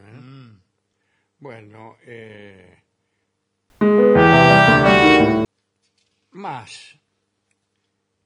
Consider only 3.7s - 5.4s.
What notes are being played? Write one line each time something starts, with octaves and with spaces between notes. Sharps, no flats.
G#3
B3
E2 G4
C3
G3
D2
G3 F#4
D#3
A2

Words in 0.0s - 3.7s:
¿eh? Mm. Bueno, eh,